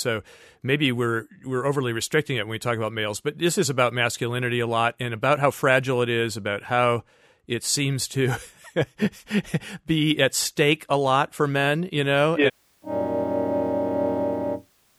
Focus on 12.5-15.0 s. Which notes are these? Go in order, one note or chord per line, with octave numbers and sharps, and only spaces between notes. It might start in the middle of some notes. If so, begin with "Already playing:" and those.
F#2 A#2 G3 C#4 D#4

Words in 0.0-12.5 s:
So maybe we're we're overly restricting it when we talk about males, but this is about masculinity a lot and about how fragile it is, about how it seems to be at stake a lot for men, you know, yeah.